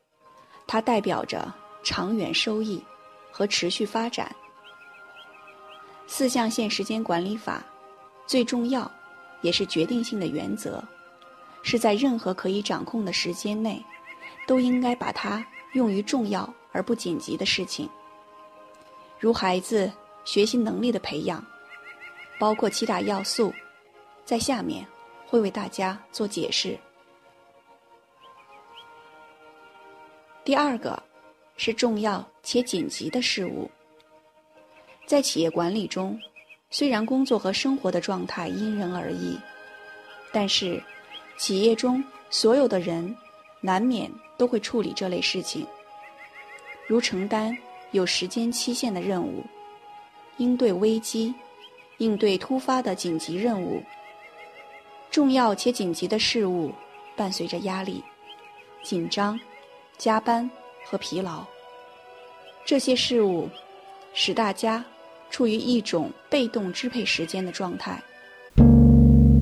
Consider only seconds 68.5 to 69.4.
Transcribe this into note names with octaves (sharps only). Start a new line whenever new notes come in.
C#2 A#3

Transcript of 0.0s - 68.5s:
它代表着长远收益和持续发展。四象限时间管理法最重要也是决定性的原则，是在任何可以掌控的时间内。都应该把它用于重要而不紧急的事情，如孩子学习能力的培养，包括七大要素，在下面会为大家做解释。第二个是重要且紧急的事物，在企业管理中，虽然工作和生活的状态因人而异，但是企业中所有的人难免。都会处理这类事情，如承担有时间期限的任务，应对危机，应对突发的紧急任务。重要且紧急的事物伴随着压力、紧张、加班和疲劳。这些事物使大家处于一种被动支配时间的状态，